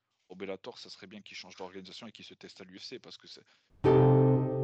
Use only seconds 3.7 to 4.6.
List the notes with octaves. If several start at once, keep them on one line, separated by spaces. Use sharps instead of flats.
C3 D#4 G4 A4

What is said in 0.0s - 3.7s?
au Bellator, ça serait bien qu'il change d'organisation et qu'il se teste à l'UFC. Parce que